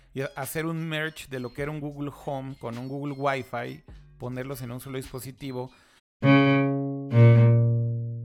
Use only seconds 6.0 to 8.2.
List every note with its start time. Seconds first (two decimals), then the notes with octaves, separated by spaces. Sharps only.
6.24 C#3
7.12 A#2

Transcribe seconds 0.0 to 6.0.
hacer un merge de lo que era un Google Home con un Google Wi-Fi, ponerlos en un solo dispositivo